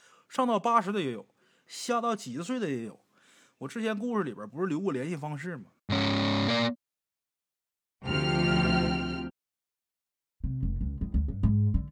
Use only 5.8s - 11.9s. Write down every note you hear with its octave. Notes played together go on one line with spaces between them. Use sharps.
G#2 C#4
A#3 D5
D2 C3 F3 F4 G5 F6
C3
F1
C#2
E2
D2
G2
G#2
D3